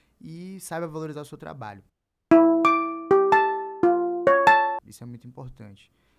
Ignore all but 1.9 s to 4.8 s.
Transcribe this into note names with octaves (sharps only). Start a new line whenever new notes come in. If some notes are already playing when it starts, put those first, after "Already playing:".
E4
D6
G4
A5
F4
C#5
A5